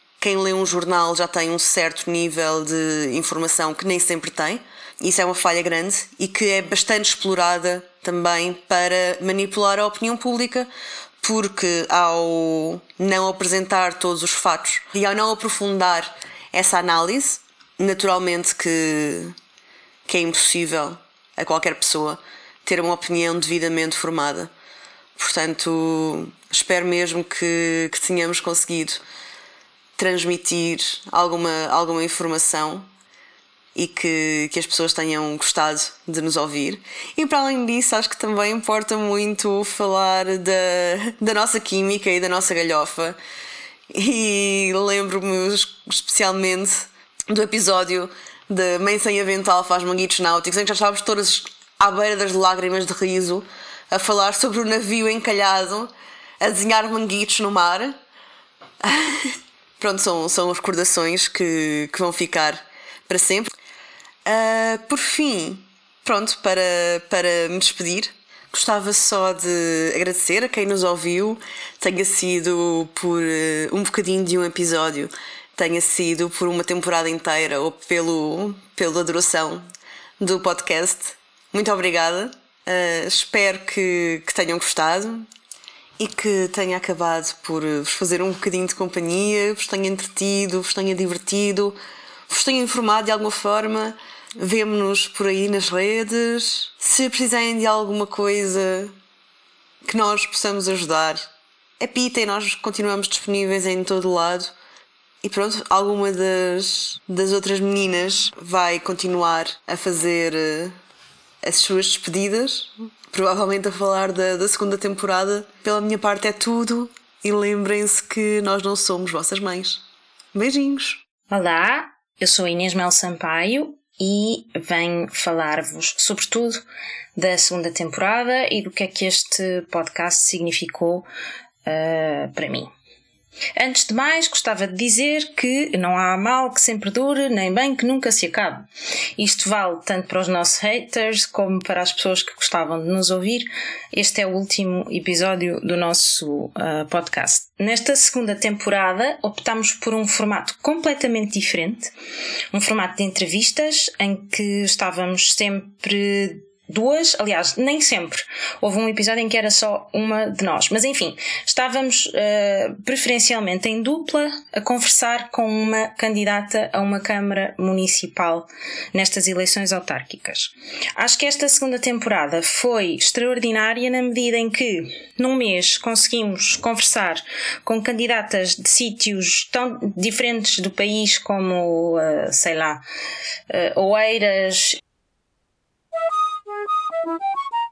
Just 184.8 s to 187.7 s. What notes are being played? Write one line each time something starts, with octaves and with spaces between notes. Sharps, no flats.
E5
D#6
G#4
D#6
E5
E4
G5
C#6
A#5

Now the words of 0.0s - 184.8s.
quem lê um jornal já tem um certo nível de informação que nem sempre tem. Isso é uma falha grande e que é bastante explorada também para manipular a opinião pública, porque ao não apresentar todos os fatos e ao não aprofundar essa análise, naturalmente que, que é impossível a qualquer pessoa ter uma opinião devidamente formada. Portanto, espero mesmo que, que tenhamos conseguido transmitir alguma, alguma informação e que, que as pessoas tenham gostado de nos ouvir. E para além disso, acho que também importa muito falar da, da nossa química e da nossa galhofa. E lembro-me especialmente do episódio de Mãe Sem Avental faz manguitos náuticos, em que já estávamos todas à beira das lágrimas de riso a falar sobre o navio encalhado, a desenhar manguitos no mar. Pronto, são, são recordações que, que vão ficar para sempre. Uh, por fim, pronto, para, para me despedir, gostava só de agradecer a quem nos ouviu, tenha sido por uh, um bocadinho de um episódio, tenha sido por uma temporada inteira ou pelo, pela duração do podcast. Muito obrigada. Uh, espero que, que tenham gostado e que tenha acabado por vos fazer um bocadinho de companhia, vos tenha entretido, vos tenha divertido, vos tenha informado de alguma forma. Vemo-nos por aí nas redes. Se precisarem de alguma coisa que nós possamos ajudar, apitem, nós continuamos disponíveis em todo lado. E pronto, alguma das, das outras meninas vai continuar a fazer uh, as suas despedidas, provavelmente a falar da, da segunda temporada. Pela minha parte é tudo e lembrem-se que nós não somos vossas mães. Beijinhos! Olá, eu sou Inês Mel Sampaio e venho falar-vos, sobretudo, da segunda temporada e do que é que este podcast significou uh, para mim. Antes de mais, gostava de dizer que não há mal que sempre dure, nem bem que nunca se acabe. Isto vale tanto para os nossos haters como para as pessoas que gostavam de nos ouvir. Este é o último episódio do nosso uh, podcast. Nesta segunda temporada, optamos por um formato completamente diferente, um formato de entrevistas em que estávamos sempre duas, aliás, nem sempre. Houve um episódio em que era só uma de nós. Mas enfim, estávamos uh, preferencialmente em dupla a conversar com uma candidata a uma Câmara Municipal nestas eleições autárquicas. Acho que esta segunda temporada foi extraordinária na medida em que, num mês, conseguimos conversar com candidatas de sítios tão diferentes do país como, uh, sei lá, uh, Oeiras